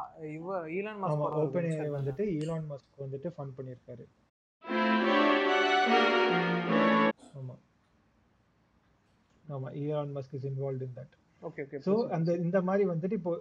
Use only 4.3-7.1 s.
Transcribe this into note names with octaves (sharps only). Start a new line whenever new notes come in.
A3 C4 E4 F4
D4 F#4 G4 C#5 D5 E5
D5 E5 F#5
A#3 B3 D4 F#4 G#4 A#4
F3
E3 A3 C#4 D4 E4 C#5